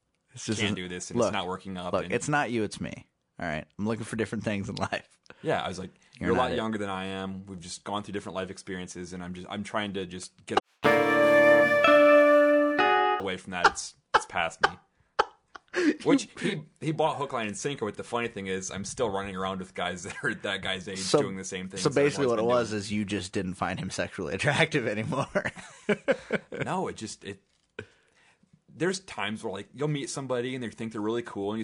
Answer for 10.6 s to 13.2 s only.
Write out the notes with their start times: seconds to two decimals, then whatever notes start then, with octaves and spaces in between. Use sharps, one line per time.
10.85 A2 D3 A#3 D5
11.84 D4 E5
12.79 F#4 G#4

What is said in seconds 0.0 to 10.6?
It's just can't do this, and look, it's not working up. Look, and, it's not you, it's me. All right. I'm looking for different things in life. yeah, I was like, You're you're, a lot it. younger than I am. We've just gone through different life experiences, and I'm just I'm trying to just get